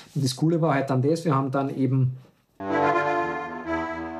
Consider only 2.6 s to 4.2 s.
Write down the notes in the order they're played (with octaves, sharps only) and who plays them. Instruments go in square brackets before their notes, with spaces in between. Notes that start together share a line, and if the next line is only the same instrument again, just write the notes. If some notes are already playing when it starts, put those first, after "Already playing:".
Already playing: [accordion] G2
D3 E4
F4
D3 F4
F4
E2
E2
E2 E4
E2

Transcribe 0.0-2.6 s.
und das Coole war halt dann das, wir haben dann eben